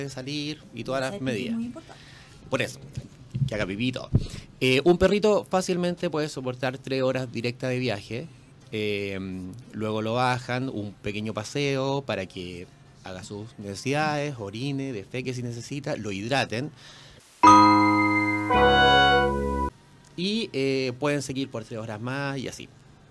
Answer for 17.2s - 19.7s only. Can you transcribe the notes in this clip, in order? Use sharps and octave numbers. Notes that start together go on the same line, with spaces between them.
G#2 B5 D#6 C7
C#2 C#4 B4 F#5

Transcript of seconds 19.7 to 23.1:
y eh, pueden seguir por tres horas más y así.